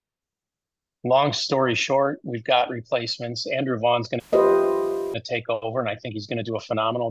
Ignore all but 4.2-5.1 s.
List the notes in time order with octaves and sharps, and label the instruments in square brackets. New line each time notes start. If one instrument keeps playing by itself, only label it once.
[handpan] F4 G4 B4 C5 D#5 E5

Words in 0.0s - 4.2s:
long story short, we've got replacements. Andrew Vaughn's going